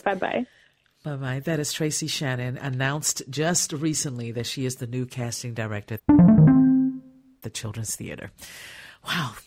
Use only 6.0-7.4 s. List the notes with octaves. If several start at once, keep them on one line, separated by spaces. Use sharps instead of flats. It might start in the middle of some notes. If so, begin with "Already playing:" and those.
D4
F3
A3
D#3
C4